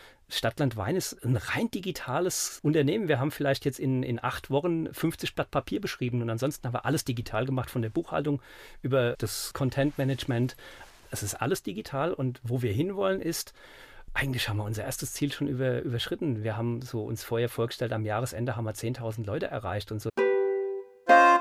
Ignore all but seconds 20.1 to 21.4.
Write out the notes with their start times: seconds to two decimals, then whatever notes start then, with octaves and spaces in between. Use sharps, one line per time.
20.17 G4 B4
21.09 C#4 F4 C5 D#5 F5